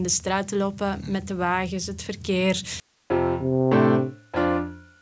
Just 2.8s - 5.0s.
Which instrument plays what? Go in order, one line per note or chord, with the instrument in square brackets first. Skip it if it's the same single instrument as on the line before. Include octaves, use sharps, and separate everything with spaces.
[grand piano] F2 C3 F3
[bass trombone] C3
[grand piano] A2 A3 D4 A4 C5
F2 F3 D4 F4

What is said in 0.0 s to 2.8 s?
de straat te lopen met de wagens, het verkeer,